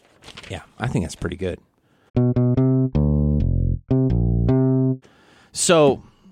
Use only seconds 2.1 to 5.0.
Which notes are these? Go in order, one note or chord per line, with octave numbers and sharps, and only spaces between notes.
B2
B2
C3
D2
F1
C3
A#1
C3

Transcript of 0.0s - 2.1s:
Yeah, I think that's pretty good.